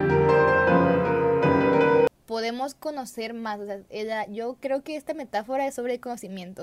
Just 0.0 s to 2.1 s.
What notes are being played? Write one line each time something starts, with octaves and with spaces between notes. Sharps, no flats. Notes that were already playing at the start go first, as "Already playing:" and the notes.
Already playing: F2 D3 G3 G4
A#4
C5
C5
F#2 C#3 F3 B4
A#4
F#2 D#3 G3 B4
B4
A#4
B4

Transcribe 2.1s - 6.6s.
podemos conocer más. O sea, yo creo que esta metáfora es sobre el conocimiento.